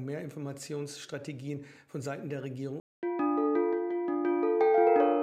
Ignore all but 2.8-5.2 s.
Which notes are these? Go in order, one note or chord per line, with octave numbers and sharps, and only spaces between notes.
F4
D4
A4
F4
F4
F4
D4
F4
A4
A4 G5
F4 F5
A#4
D4 C#5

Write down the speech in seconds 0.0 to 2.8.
mehr Informationsstrategien von Seiten der Regierung,